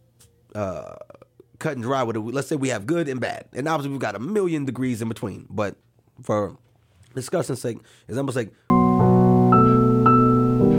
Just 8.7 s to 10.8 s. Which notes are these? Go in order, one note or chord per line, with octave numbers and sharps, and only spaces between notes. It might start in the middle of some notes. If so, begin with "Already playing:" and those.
Already playing: B2 F#3 B3 C6
B2 F#3 B3
B2 A3 E6
B2 A3 E6
D#3 G3 B3